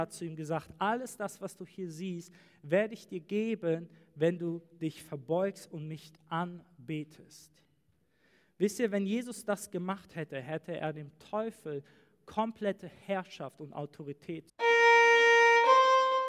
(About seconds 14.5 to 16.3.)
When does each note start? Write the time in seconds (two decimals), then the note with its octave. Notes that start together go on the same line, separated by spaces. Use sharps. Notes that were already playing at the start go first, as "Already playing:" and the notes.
14.61 A#4
15.66 C5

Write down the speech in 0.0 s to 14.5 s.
hat zu ihm gesagt, alles das, was du hier siehst, werde ich dir geben, wenn du dich verbeugst und mich anbetest. Wisst ihr, wenn Jesus das gemacht hätte, hätte er dem Teufel komplette Herrschaft und Autorität